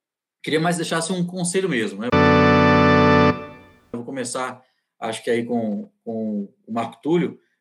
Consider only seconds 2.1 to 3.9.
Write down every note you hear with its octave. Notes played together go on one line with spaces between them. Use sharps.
F#2 D3 B3 A4 D5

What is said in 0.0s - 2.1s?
queria mais deixar assim, um conselho mesmo, né?